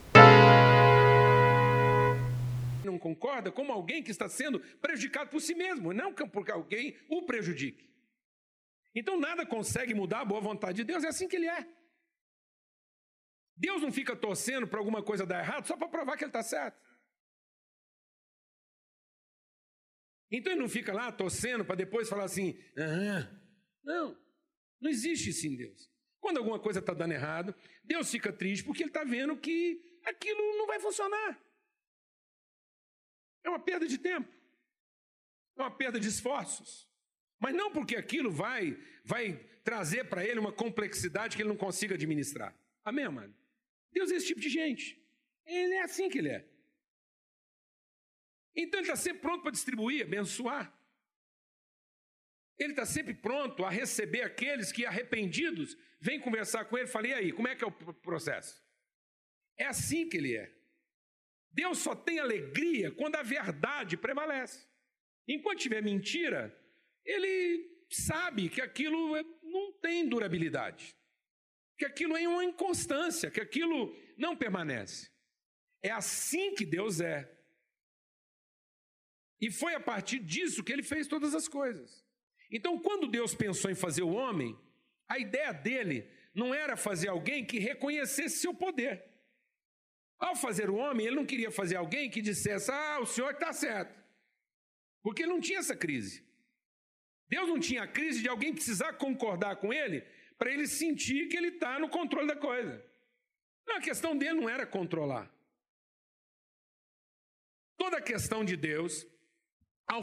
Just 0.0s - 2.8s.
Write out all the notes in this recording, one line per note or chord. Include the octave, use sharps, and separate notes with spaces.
B2 G#3 C#4 A4 B4 F5